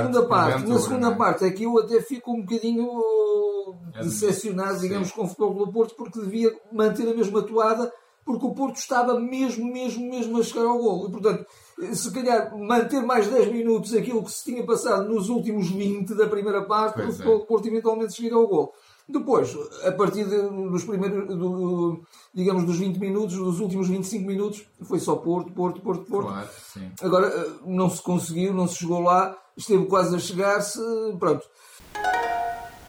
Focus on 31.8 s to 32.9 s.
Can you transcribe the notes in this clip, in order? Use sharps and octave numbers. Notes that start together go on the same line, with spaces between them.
G#4
F#5
A#4
F5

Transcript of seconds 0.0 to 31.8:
Segunda parte na segunda é? parte é que eu até fico um bocadinho é decepcionado, digamos, com o futebol do Porto, porque devia manter a mesma toada, porque o Porto estava mesmo, mesmo, mesmo a chegar ao gol. E, portanto, se calhar manter mais 10 minutos aquilo que se tinha passado nos últimos 20 da primeira parte, pois o é. Porto eventualmente chegar ao gol. Depois, a partir de, dos primeiros, do, digamos, dos 20 minutos, dos últimos 25 minutos, foi só Porto, Porto, Porto, Porto. Claro, Agora, eh, não se conseguiu, não se chegou lá, esteve quase a chegar-se, pronto.